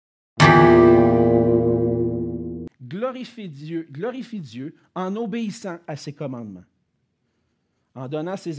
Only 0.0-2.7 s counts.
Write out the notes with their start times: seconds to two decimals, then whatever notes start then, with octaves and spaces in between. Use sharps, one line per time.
0.40 E2 A#2 E3 G4